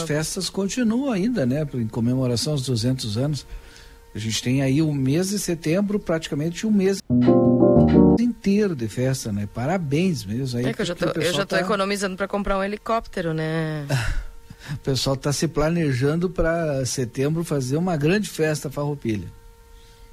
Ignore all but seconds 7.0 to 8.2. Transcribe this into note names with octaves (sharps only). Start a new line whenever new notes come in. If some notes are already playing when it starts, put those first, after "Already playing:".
B2
G3 C4 F4
B2
G3 C4 F4
D#2
D3 F#3 A#3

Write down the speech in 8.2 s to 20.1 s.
inteiro de festa, né? Parabéns mesmo. Aí é que eu já tô, eu já tô tá... economizando para comprar um helicóptero, né? o pessoal está se planejando para setembro fazer uma grande festa farroupilha.